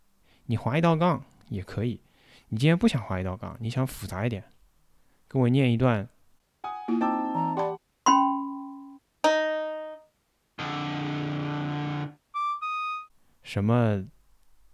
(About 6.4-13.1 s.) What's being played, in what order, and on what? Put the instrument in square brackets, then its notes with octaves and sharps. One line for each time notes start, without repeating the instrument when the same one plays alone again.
[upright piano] F#5 G#5 D#6
[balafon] A#3 E4 F4
[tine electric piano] C4 D#4 A5 [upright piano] G5 D6 E6
[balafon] E3 [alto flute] A#5
[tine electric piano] G4 [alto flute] D5 [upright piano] F#5 [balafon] A5 B5 C6
[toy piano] C#4 G5 B5 C6
[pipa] D#4
[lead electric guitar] F2 D3
[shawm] D6
D#6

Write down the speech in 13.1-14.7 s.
什么